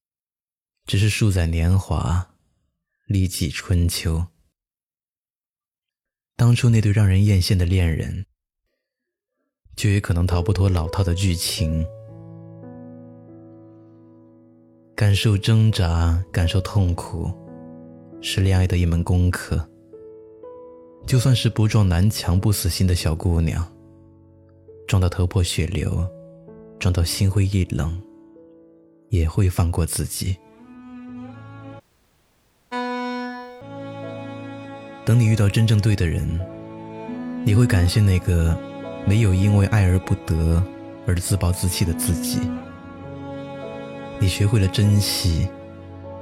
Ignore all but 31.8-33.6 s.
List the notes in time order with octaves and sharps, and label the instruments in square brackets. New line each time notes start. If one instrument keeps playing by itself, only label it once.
[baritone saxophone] B3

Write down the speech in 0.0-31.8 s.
只是数载年华，历几春秋。当初那对让人艳羡的恋人，就也可能逃不脱老套的剧情。感受挣扎，感受痛苦，是恋爱的一门功课。就算是不撞南墙不死心的小姑娘，撞到头破血流，撞到心灰意冷，也会放过自己。